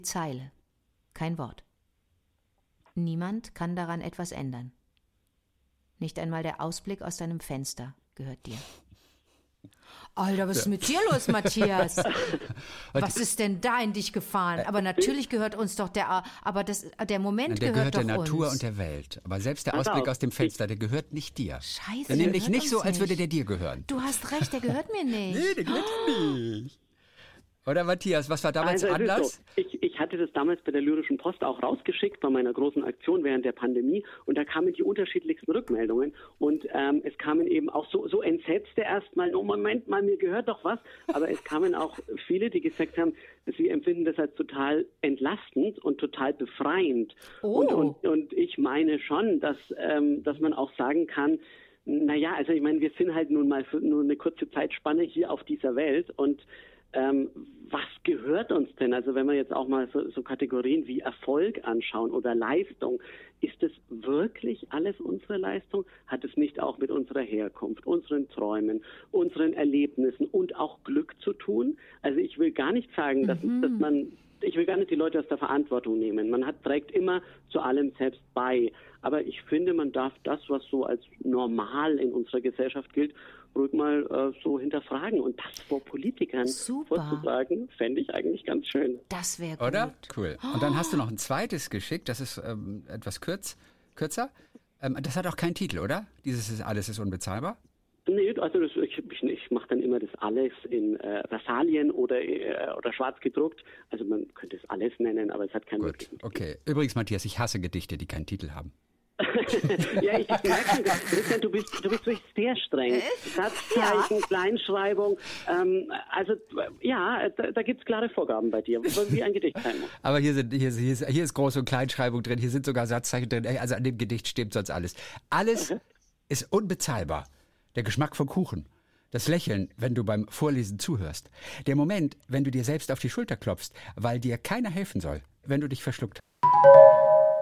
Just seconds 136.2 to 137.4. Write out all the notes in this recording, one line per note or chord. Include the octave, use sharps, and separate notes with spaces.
B5
G#5
C#5
D#5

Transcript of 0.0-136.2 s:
Zeile, kein Wort. Niemand kann daran etwas ändern. Nicht einmal der Ausblick aus deinem Fenster gehört dir. Alter, was ist mit dir los, Matthias? Was ist denn da in dich gefahren? Aber natürlich gehört uns doch der, aber das, der Moment der gehört, gehört der doch Natur uns. und der Welt. Aber selbst der Ausblick aus dem Fenster, der gehört nicht dir. Scheiße, Der nämlich nicht so, als würde der dir gehören. Du hast recht, der gehört mir nicht. der gehört dir nicht. Oder Matthias, was war damals Also Anlass? so, ich, ich hatte das damals bei der Lyrischen Post auch rausgeschickt bei meiner großen Aktion während der Pandemie und da kamen die unterschiedlichsten Rückmeldungen und ähm, es kamen eben auch so, so Entsetzte erstmal, oh Moment mal, mir gehört doch was, aber es kamen auch viele, die gesagt haben, sie empfinden das als total entlastend und total befreiend. Oh. Und, und, und ich meine schon, dass, ähm, dass man auch sagen kann, naja, also ich meine, wir sind halt nun mal für nur eine kurze Zeitspanne hier auf dieser Welt und ähm, was gehört uns denn? Also wenn wir jetzt auch mal so, so Kategorien wie Erfolg anschauen oder Leistung, ist es wirklich alles unsere Leistung? Hat es nicht auch mit unserer Herkunft, unseren Träumen, unseren Erlebnissen und auch Glück zu tun? Also ich will gar nicht sagen, dass, dass man ich will gar nicht die Leute aus der Verantwortung nehmen. Man hat, trägt immer zu allem selbst bei. Aber ich finde, man darf das, was so als normal in unserer Gesellschaft gilt, ruhig mal äh, so hinterfragen. Und das vor Politikern Super. vorzutragen, fände ich eigentlich ganz schön. Das wäre gut. Oder? Cool. Und dann hast du noch ein zweites geschickt, das ist ähm, etwas kürz, kürzer. Ähm, das hat auch keinen Titel, oder? Dieses ist alles ist unbezahlbar. Nee, also das, ich, ich, ich mache dann immer das alles in äh, Versalien oder, äh, oder schwarz gedruckt. Also man könnte es alles nennen, aber es hat keinen Gut. Okay. Übrigens, Matthias, ich hasse Gedichte, die keinen Titel haben. ja, ich merke schon, Christian, du bist, du bist wirklich sehr streng. Satzzeichen, Kleinschreibung, ähm, also ja, da, da gibt's klare Vorgaben bei dir, wie ein Gedicht sein muss. Aber hier sind hier, ist- hier, ist, hier ist Groß- und Kleinschreibung drin, hier sind sogar Satzzeichen drin. Also an dem Gedicht stimmt sonst alles. Alles ist unbezahlbar. Der Geschmack von Kuchen. Das Lächeln, wenn du beim Vorlesen zuhörst. Der Moment, wenn du dir selbst auf die Schulter klopfst, weil dir keiner helfen soll, wenn du dich verschluckt